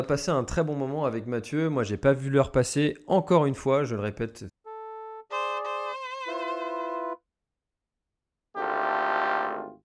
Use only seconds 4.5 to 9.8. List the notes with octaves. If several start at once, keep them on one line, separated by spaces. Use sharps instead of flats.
A4
G#4 C5 D5
C5
E4 F4 B4
G#1 D2 A3 F4 G4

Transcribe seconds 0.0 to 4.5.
passé un très bon moment avec Mathieu. Moi, j'ai pas vu l'heure passer encore une fois, je le répète